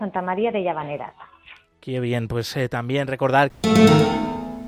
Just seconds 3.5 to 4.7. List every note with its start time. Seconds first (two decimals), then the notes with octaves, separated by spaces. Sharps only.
3.64 A3
3.75 A3
3.87 D#3
3.99 E2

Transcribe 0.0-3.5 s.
Santa María de Llavaneras. Qué bien, pues eh, también recordar